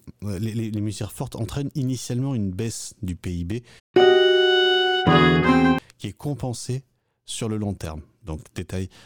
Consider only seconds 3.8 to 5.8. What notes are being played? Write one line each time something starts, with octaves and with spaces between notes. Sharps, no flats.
F#4 G4 D#5 F#5
E2 D3 E3 F#4 G#4
E2 C4 C5 G5